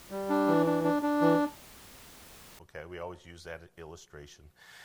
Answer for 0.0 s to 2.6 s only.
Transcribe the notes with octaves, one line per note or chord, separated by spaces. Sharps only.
G3
D4
E3
D4
D4
D4
E3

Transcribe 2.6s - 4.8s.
Okay, we always use that illustration.